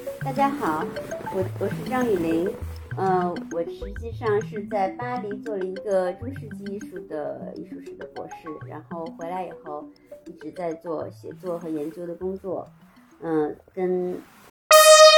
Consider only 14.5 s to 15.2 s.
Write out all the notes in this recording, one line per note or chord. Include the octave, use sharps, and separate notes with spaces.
D#5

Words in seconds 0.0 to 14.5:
大家好，我我是张雨玲。呃，我实际上是在巴黎做了一个中世纪艺术的艺术史的博士，然后回来以后一直在做写作和研究的工作。嗯，跟